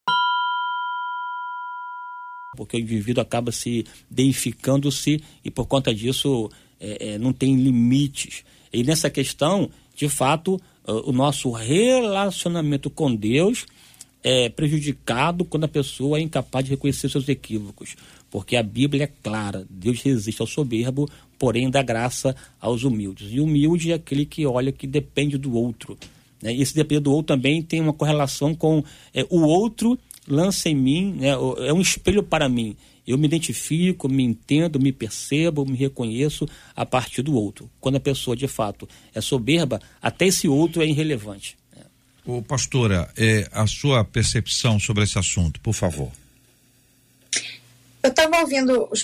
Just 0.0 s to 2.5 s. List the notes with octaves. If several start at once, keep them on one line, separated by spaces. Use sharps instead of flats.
B5 F6 G7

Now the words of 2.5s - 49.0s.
porque o indivíduo acaba se deificando-se e por conta disso é, é, não tem limites. E nessa questão, de fato, o nosso relacionamento com Deus é prejudicado quando a pessoa é incapaz de reconhecer seus equívocos. Porque a Bíblia é clara: Deus resiste ao soberbo, porém dá graça aos humildes. E humilde é aquele que olha que depende do outro. Né? Esse depender do outro também tem uma correlação com é, o outro lança em mim, né? é um espelho para mim. Eu me identifico, me entendo, me percebo, me reconheço a partir do outro. Quando a pessoa de fato é soberba, até esse outro é irrelevante. Ô, pastora, é, a sua percepção sobre esse assunto, por favor. Eu estava ouvindo os